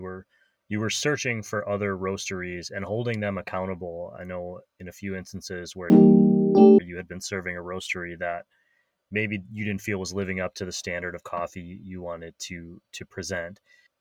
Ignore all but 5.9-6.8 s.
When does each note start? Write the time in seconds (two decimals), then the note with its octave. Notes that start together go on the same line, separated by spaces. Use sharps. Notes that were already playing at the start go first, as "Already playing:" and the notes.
Already playing: E3 G3 A#3 D#4 G4
6.55 A3 D4 G4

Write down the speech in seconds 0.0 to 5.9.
were you were searching for other roasteries and holding them accountable. I know in a few instances where